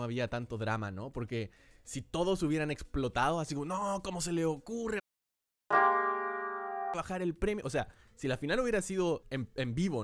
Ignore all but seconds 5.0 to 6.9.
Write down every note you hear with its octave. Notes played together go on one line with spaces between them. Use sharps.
G#3 A#3 G4